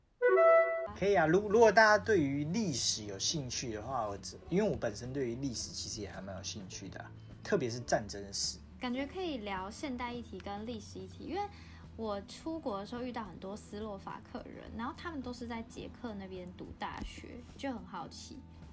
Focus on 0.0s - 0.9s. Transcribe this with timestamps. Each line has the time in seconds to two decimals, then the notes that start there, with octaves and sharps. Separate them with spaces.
0.22 B4
0.29 F#4
0.36 E5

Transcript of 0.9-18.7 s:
可以啊，如如果大家对于历史有兴趣的话，我只因为我本身对于历史其实也还蛮有兴趣的，特别是战争史。感觉可以聊现代议题跟历史议题，因为我出国的时候遇到很多斯洛伐克人，然后他们都是在捷克那边读大学，就很好奇。